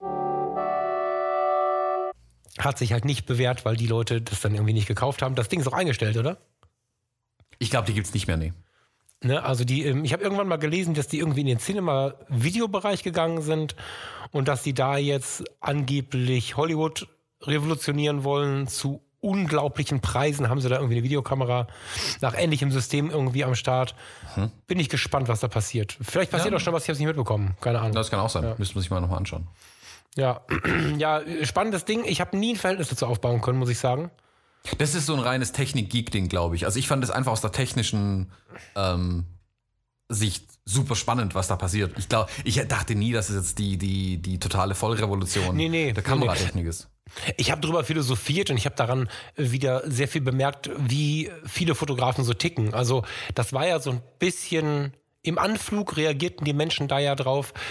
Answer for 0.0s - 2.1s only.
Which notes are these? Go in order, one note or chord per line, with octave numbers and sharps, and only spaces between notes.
D2 F#3 G4
F#4 D5 E5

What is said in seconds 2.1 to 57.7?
hat sich halt nicht bewährt, weil die Leute das dann irgendwie nicht gekauft haben. Das Ding ist auch eingestellt, oder? Ich glaube, die gibt's nicht mehr, nee. Ne, also die, ähm, ich habe irgendwann mal gelesen, dass die irgendwie in den Cinema-Videobereich gegangen sind und dass die da jetzt angeblich Hollywood revolutionieren wollen zu unglaublichen Preisen haben sie da irgendwie eine Videokamera nach ähnlichem System irgendwie am Start. Bin ich gespannt, was da passiert. Vielleicht passiert Ja. auch schon was, ich habe es nicht mitbekommen. Keine Ahnung. Das kann auch sein. Müsste man sich mal nochmal anschauen. Ja, ja, spannendes Ding. Ich habe nie ein Verhältnis dazu aufbauen können, muss ich sagen. Das ist so ein reines Technik-Geek-Ding, glaube ich. Also ich fand es einfach aus der technischen ähm, Sicht super spannend, was da passiert. Ich glaube, ich dachte nie, dass es jetzt die, die, die totale Vollrevolution Nee, nee, der nee, Kameratechnik ist. Ich habe darüber philosophiert und ich habe daran wieder sehr viel bemerkt, wie viele Fotografen so ticken. Also das war ja so ein bisschen im Anflug reagierten die Menschen da ja drauf,